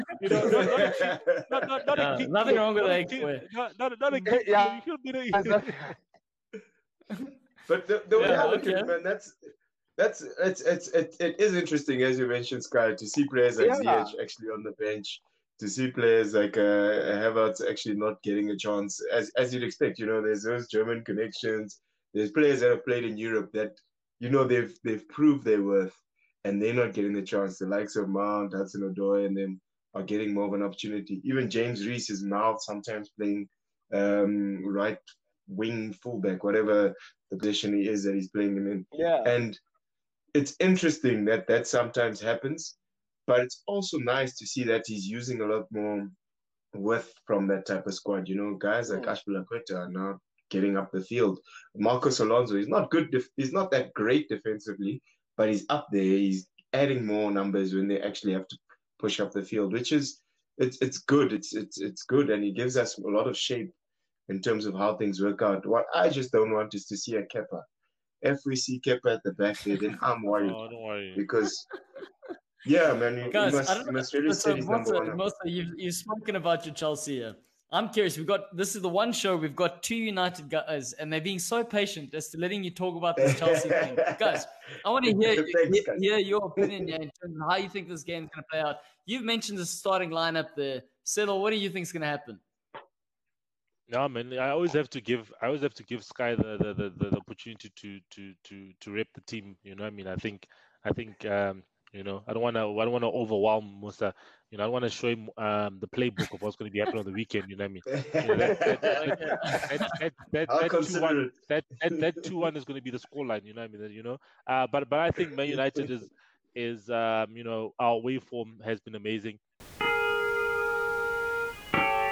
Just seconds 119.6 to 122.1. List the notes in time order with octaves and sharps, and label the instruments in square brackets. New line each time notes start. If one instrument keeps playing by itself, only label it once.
[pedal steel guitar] G#4 [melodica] A#4
[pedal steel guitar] G4 A4 C#5